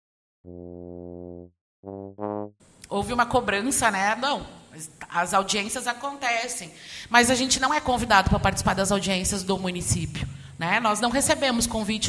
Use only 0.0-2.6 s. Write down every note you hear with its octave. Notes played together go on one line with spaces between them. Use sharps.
F2
G2
G#2